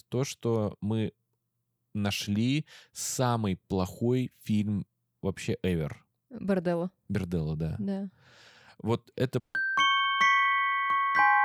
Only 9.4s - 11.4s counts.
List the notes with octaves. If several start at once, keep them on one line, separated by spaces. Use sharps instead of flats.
G6
C#6 C#7 G7
C#6 B6 C#7
C#6
G#5 C6 G6 B6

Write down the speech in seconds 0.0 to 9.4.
то, что мы нашли самый плохой фильм вообще ever. Борделло. Берделло, да. Да. Вот это